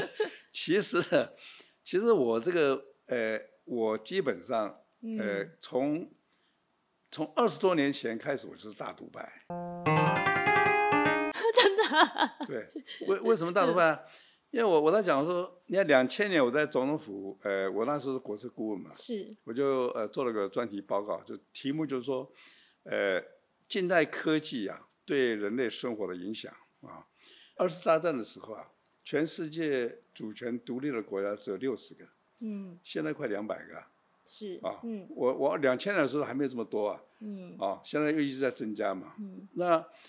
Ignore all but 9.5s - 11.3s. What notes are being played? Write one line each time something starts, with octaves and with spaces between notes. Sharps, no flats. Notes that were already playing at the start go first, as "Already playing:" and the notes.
Already playing: F3
D#3
F3
G3
F4
G4
F4
G#4
G4
G#4
D4
D#4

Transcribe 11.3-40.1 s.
真的？对。为为什么大独派？因为我我在讲说，你看两千年我在总统府，呃，我那时候是国策顾问嘛，是，我就呃做了个专题报告，就题目就是说，呃，近代科技啊。对人类生活的影响啊，二次大战的时候啊，全世界主权独立的国家只有六十个，嗯，现在快两百个，是啊，嗯，我我两千年的时候还没有这么多啊，嗯，啊，现在又一直在增加嘛，嗯，那